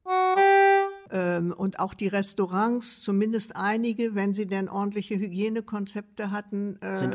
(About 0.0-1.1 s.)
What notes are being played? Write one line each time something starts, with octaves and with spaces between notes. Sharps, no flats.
F#4
G4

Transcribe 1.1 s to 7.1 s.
Ähm, und auch die Restaurants, zumindest einige, wenn sie denn ordentliche Hygienekonzepte hatten, äh, sind,